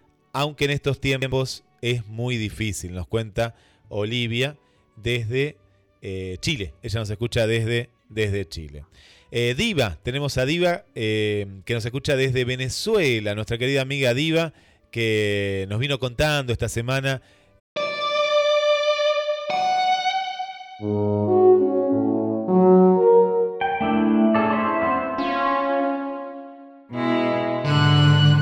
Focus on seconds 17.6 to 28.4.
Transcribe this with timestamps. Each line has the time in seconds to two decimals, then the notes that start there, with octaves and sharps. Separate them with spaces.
17.77 D5
19.50 F#5
20.81 G#2
21.27 F#4
21.60 C#4
21.92 A2
22.48 F#3
22.97 A#4
23.61 G5
23.81 A3 D4 E4
24.35 C#4 G#4 A4 D5
24.50 C#4 E4 C5 E5
24.82 B3 C4 C5
25.18 C#4 F4
26.91 B2 G#3 E4
27.65 G#2 D3 F#6